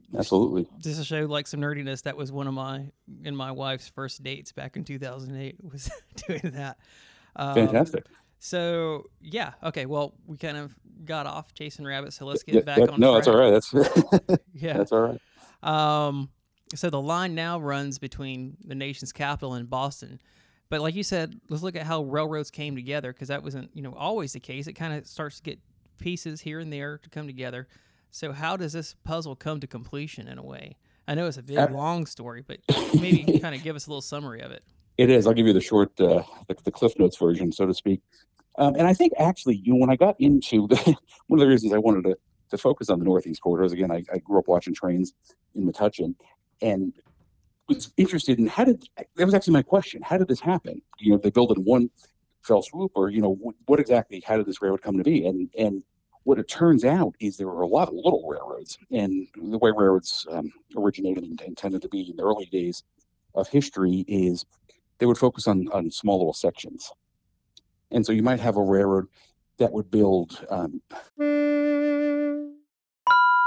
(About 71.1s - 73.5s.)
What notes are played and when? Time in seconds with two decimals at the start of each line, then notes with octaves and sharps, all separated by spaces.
71.19 D4
73.07 B5 F6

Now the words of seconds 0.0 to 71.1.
Absolutely. just to show like some nerdiness, that was one of my and my wife's first dates back in 2008 was doing that. Um, Fantastic. So yeah, okay. Well, we kind of got off chasing rabbits, so let's get Yeah, back that- on. no, that's all right. That's Yeah. that's all right. Um, so the line now runs between the nation's capital and Boston. But like you said, let's look at how railroads came together because that wasn't, you know, always the case. It kind of starts to get pieces here and there to come together. So how does this puzzle come to completion in a way? I know it's a big, Uh, long story, but maybe kind of give us a little summary of it. It is. I'll give you the short, uh, the, the Cliff Notes version, so to speak. Um, and I think actually, you know, when I got into the, one of the reasons I wanted to, to focus on the Northeast corridors, again, I, I grew up watching trains in Metuchen and was interested in how did, that was actually my question. How did this happen? You know, they built it in one fell swoop or, you know, what, what exactly, how did this railroad come to be? And, and what it turns out is there were a lot of little railroads and the way railroads um, originated and intended to be in the early days of history is they would focus on on small little sections, and so you might have a railroad that would build. Um,